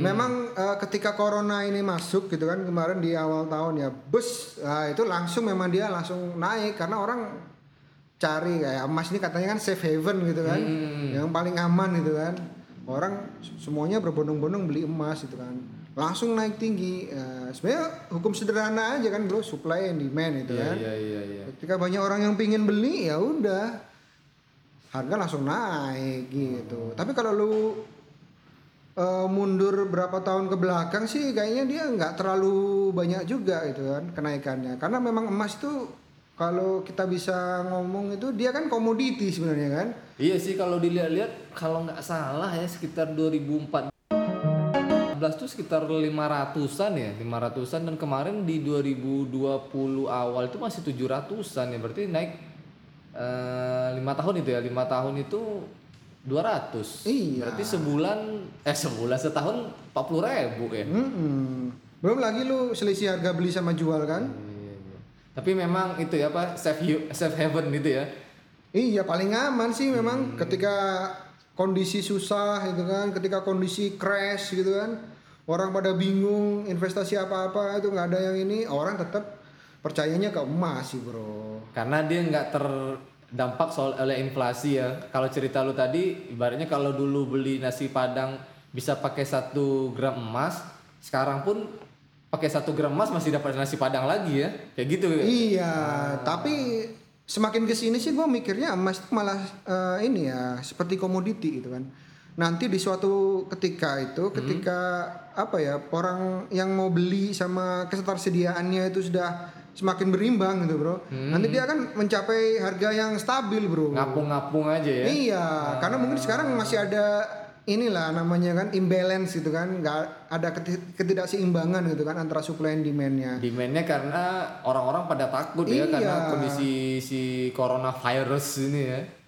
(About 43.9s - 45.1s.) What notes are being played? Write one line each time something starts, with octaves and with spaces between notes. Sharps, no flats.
A3 D#4
F#3
D#3
F#3
F#3 C#4
A3 D#4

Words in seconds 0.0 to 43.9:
Memang eh, ketika corona ini masuk gitu kan kemarin di awal tahun ya bus nah, itu langsung memang dia langsung naik karena orang cari kayak emas ini katanya kan safe haven gitu kan, Hmm. yang paling aman gitu kan. Orang semuanya berbondong-bondong beli emas gitu kan. Langsung naik tinggi. Eh, sebenarnya hukum sederhana aja kan bro, supply and demand itu Iya kan. iya iya iya. Ketika banyak orang yang pingin beli ya udah harga langsung naik gitu. Tapi kalau lu eh, mundur berapa tahun ke belakang sih kayaknya dia nggak terlalu banyak juga gitu kan kenaikannya. Karena memang emas itu kalau kita bisa ngomong itu dia kan komoditi sebenarnya kan. Iya sih kalau dilihat-lihat kalau nggak salah ya sekitar 2014